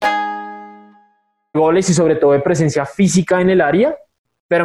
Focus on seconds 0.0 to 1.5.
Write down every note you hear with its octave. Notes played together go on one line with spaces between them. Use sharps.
G#3 D#4 G#4